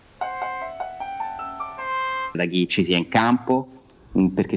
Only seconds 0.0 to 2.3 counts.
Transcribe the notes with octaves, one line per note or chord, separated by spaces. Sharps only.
C5 F#5
F#5
E5
F#5
G5
A5
E6
D6
C5 C6